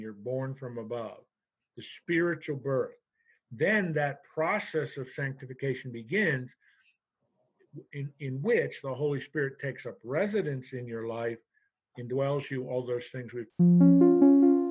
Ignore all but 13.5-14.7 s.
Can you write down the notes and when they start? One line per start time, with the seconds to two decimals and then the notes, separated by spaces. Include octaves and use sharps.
13.59 F3
13.80 C#4
14.01 F4
14.21 C#4
14.42 F4